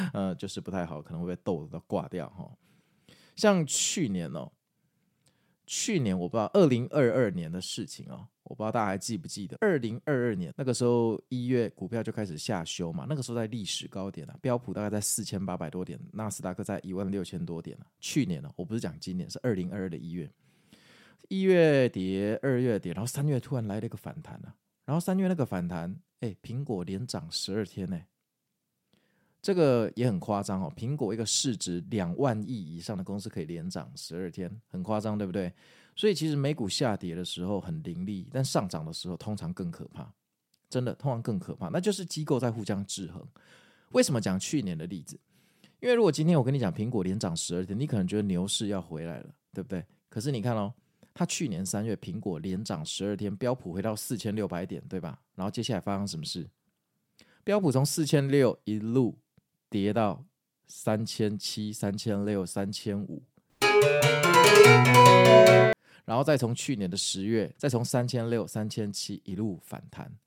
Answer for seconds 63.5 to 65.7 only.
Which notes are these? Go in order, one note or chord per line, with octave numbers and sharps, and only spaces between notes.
G#3 G#4
D3
D3 A#4
F3
B4
G#3 G#4
A4
B2 A#4
B2
B4
F#3
A3
B2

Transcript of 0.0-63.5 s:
呃就是不太好，可能会被斗得挂掉哈。像去年哦，去年我不知道二零二二年的事情哦。我不知道大家还记不记得，二零二二年那个时候一月股票就开始下修嘛，那个时候在历史高点了，标普大概在四千八百多点，纳斯达克在一万六千多点了。去年呢，我不是讲今年，是二零二二的一月，一月跌，二月跌，然后三月突然来了一个反弹啊，然后三月那个反弹，哎，苹果连涨十二天呢，这个也很夸张哦，苹果一个市值两万亿以上的公司可以连涨十二天，很夸张，对不对？所以其实美股下跌的时候很凌厉，但上涨的时候通常更可怕，真的通常更可怕，那就是机构在互相制衡。为什么讲去年的例子？因为如果今天我跟你讲苹果连涨十二天，你可能觉得牛市要回来了，对不对？可是你看哦，它去年三月苹果连涨十二天，标普回到四千六百点，对吧？然后接下来发生什么事？标普从四千六一路跌到三千七、三千六、三千五。